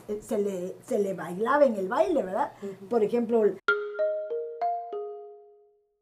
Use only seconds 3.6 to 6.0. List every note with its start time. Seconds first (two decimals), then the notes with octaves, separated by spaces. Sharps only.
3.68 G#4 F6
3.99 D#5
4.30 A#4
4.62 F5
4.93 G#4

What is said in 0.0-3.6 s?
eh, se, le, se le bailaba en el baile, ¿verdad? Por ejemplo,